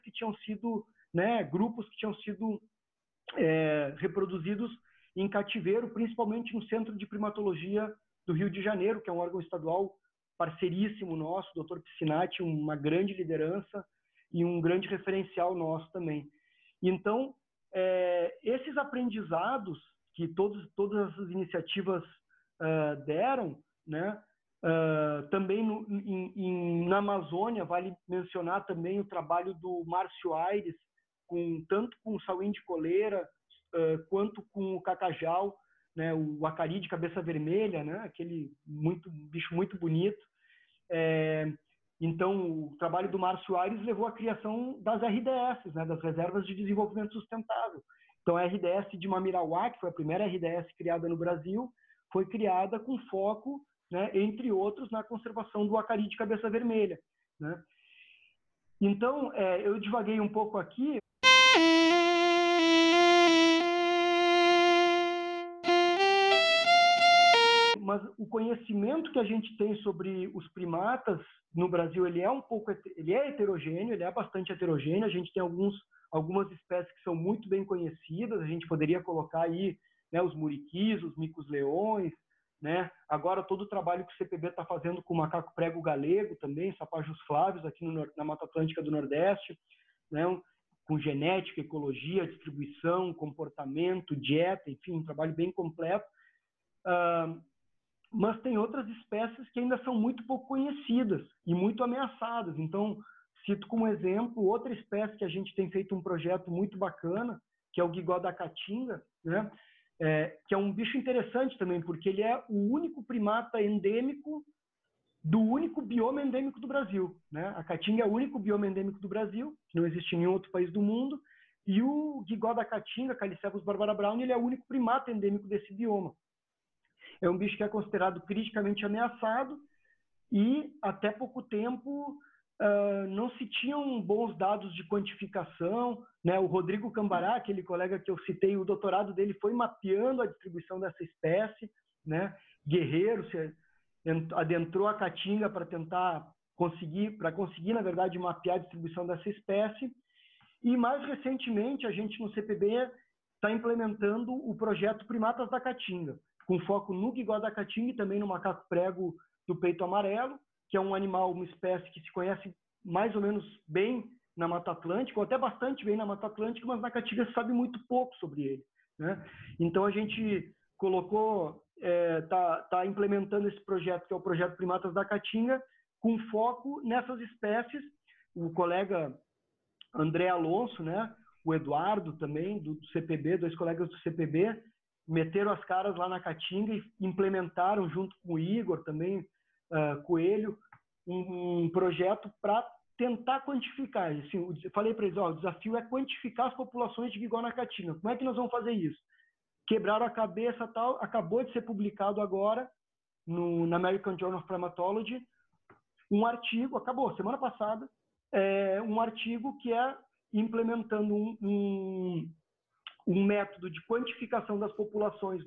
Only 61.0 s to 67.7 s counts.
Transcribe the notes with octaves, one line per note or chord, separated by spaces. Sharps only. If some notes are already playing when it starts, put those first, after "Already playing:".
C5
E4
F4
E4
F4
E4
F4
F4
G4
E5
F5
F5
A#4